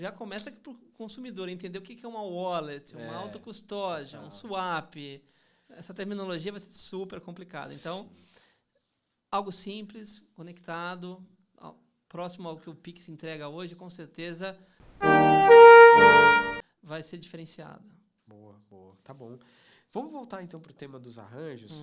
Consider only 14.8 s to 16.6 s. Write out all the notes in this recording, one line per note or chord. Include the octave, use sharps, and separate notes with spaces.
D#3 G3 A#3 D4 G4
A#4
G2 D3 A3 D4 A#4